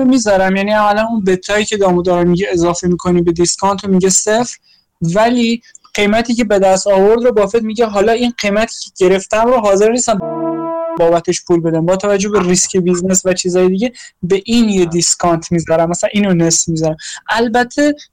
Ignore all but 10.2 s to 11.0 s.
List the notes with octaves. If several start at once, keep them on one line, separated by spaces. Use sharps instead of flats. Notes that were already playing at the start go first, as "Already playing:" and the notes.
Already playing: D#3 A#3 E4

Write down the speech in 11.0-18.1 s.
بابتش پول بدم. با توجه به ریسک business و چیزهای دیگه به این یه discount می‌ذارم. مثلا اینو نصف می‌ذارم. البته